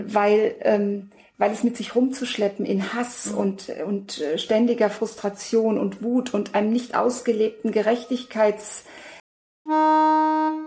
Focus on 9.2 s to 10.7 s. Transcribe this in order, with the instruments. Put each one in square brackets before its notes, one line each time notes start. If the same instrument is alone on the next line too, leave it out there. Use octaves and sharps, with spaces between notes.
[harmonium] D#4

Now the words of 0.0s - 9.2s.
weil, ähm, weil es mit sich rumzuschleppen in Hass mhm. und, und äh, ständiger Frustration und Wut und einem nicht ausgelebten Gerechtigkeits